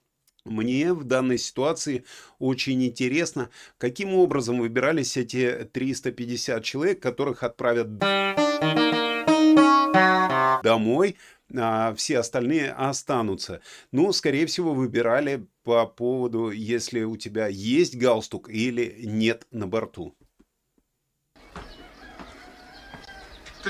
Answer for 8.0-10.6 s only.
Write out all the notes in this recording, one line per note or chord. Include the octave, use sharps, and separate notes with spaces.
G3
D4
D#3
A#3
A#3
D#4
C#4
F#3
C3